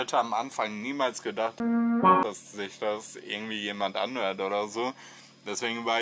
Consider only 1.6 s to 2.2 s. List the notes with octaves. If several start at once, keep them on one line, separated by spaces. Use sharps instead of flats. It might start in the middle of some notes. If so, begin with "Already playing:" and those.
Already playing: A#3
F#3 C#4